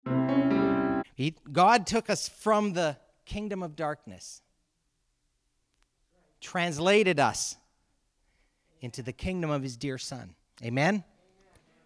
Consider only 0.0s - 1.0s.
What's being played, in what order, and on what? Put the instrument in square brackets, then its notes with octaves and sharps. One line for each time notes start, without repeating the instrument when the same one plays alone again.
[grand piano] C3 [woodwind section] C4 E4
[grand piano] C#4
G3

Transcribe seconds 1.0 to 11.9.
he, God took us from the kingdom of darkness, translated us into the kingdom of his dear son. Amen?